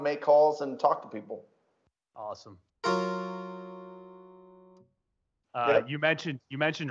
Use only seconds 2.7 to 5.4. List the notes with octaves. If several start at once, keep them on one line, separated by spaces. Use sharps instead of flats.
F#3 F4 A#4